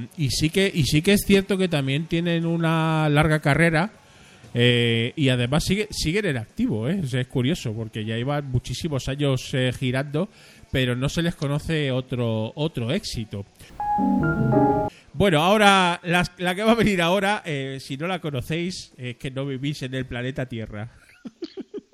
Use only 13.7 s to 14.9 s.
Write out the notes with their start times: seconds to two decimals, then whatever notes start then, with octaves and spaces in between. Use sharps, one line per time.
13.80 G#5
13.98 G3 B3 C#4
14.19 C2 D#3 E4 F6
14.37 C3 A3
14.52 C#4 D4 G4 G#4 D#5 G#5
14.75 A1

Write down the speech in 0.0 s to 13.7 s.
sí que, es cierto que también tienen una larga carrera. eh, y además sigue, siguen en activo, ¿eh? Es curioso, porque ya llevan muchísimos años girando, pero no se les conoce otro, otro éxito.